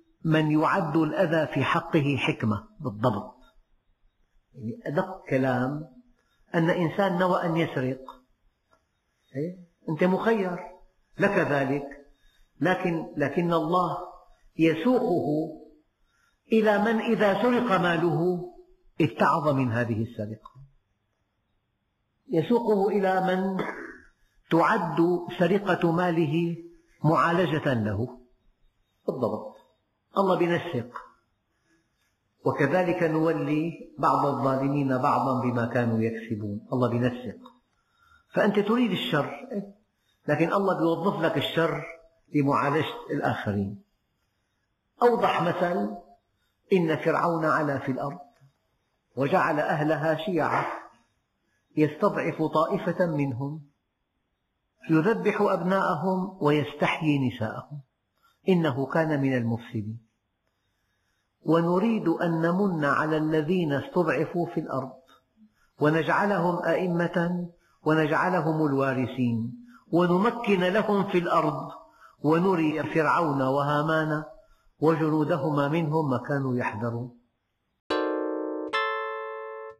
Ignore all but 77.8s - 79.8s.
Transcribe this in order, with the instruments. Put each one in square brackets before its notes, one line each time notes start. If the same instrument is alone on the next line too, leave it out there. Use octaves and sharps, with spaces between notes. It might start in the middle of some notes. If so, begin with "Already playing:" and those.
[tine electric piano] D#4 F#4 A4 A#4 C5 D5
A4 C#5 C6 E6 A6